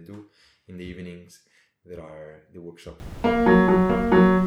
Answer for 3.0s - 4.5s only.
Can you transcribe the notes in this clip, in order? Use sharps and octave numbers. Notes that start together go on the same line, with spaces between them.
A#3
F#3
F#3
A#3
F#3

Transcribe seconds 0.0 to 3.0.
do. In the evenings there are the workshop